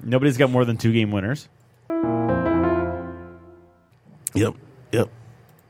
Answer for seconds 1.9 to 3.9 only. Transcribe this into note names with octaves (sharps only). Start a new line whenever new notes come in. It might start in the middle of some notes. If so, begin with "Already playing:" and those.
Already playing: E4
A#2
F2 C4
E4
F2
F4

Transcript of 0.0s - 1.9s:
Nobody's got more than two game winners.